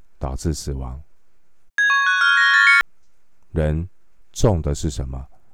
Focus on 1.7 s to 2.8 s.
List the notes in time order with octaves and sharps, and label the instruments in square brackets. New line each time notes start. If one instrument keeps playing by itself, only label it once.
[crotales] G#6
C#6
F#6
F6
A#6
A6
C#7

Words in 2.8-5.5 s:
人种的是什么，